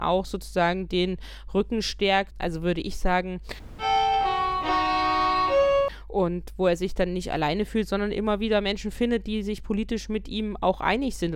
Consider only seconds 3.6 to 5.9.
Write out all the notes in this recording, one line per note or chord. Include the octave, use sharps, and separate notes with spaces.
A4 G5
F#4
D#4 F#4
C#5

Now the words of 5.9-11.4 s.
und wo er sich dann nicht alleine fühlt, sondern immer wieder Menschen findet, die sich politisch mit ihm auch einig sind.